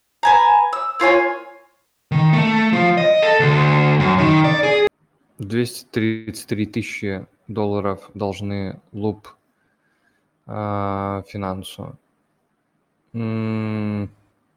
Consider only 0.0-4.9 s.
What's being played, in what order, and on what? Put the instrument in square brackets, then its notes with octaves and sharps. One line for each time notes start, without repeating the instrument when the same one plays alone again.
[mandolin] B4 G#5 A#5
E6
A#3 F4 C#5 G#5
[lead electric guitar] D#3
A3
F3
D#5
A4
D2
F#2
D#3
D5
G#4